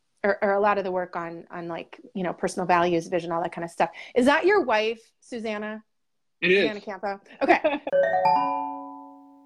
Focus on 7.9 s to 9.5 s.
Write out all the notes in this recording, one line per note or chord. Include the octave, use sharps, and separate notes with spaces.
C#5
E5
F#5
A5
C#4 B5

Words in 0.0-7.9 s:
or, or, a lot of the work on on like you know personal values vision all that kind of stuff is that your wife susanna it is. Susanna Campo. Okay.